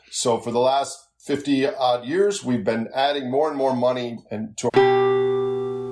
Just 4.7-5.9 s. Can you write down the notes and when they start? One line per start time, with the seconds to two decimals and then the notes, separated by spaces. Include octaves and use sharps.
4.74 B2 G4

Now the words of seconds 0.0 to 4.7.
So for the last 50 odd years, we've been adding more and more money into